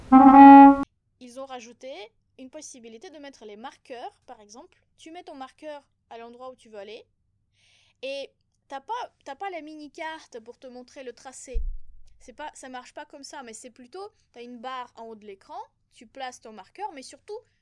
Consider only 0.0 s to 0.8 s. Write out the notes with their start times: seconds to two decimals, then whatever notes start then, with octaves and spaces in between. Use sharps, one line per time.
0.12 C4
0.19 C#4
0.26 C4
0.33 C#4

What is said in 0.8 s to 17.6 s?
Ils ont rajouté une possibilité de mettre les marqueurs par exemple. Tu mets ton marqueur à l'endroit où tu veux aller. Et t'as pas t'as pas la mini carte pour te montrer le tracé. C'est pas ça marche pas comme ça mais c'est plutôt tu as une barre en haut de l'écran tu places ton marqueur mais surtout